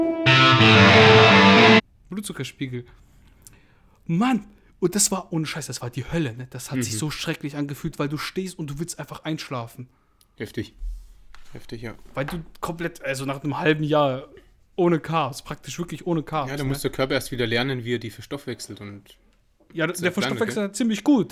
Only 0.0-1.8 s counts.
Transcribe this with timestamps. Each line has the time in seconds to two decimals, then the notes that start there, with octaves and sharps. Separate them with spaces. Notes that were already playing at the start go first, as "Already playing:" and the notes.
Already playing: E4
0.27 C3
0.60 A2 A4
0.75 G2
0.88 A2
0.95 D3 A4
1.06 C3
1.15 A#2
1.22 A2
1.30 G2 A4
1.57 A#2
1.64 A2